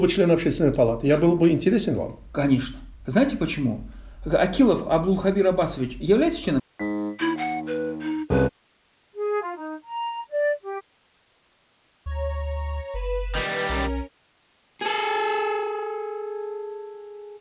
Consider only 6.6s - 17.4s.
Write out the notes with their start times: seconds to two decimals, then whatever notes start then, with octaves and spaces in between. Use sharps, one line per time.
6.79 G#2 B6
7.20 D#2 E4
7.37 F#5
7.67 B4
8.02 D#4
8.30 C2 C#3 B4
9.15 G#4
9.41 F4
9.57 D#4
9.84 A#5
10.30 D5
10.60 G4
12.06 D2 C#5 A#5
12.94 F#1 B4 E7
13.35 D#3 G3
13.69 B1 C#4 A#4
14.82 G#4 A4